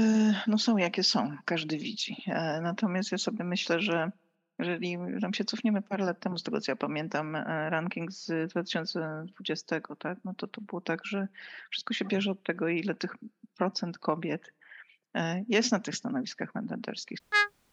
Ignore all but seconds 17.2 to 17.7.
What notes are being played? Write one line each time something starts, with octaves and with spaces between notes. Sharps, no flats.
G#4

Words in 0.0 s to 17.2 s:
no są jakie są, każdy widzi. Natomiast ja sobie myślę, że jeżeli tam się cofniemy parę lat temu, z tego co ja pamiętam, e, ranking z 2020, tak, no to to było tak, że wszystko się bierze od tego, ile tych procent kobiet e, jest na tych stanowiskach menedżerskich.